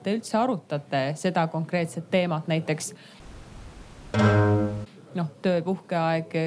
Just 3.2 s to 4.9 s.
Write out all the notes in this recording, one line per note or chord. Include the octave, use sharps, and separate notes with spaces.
A2
G#2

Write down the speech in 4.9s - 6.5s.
noh, töö, puhkeaeg,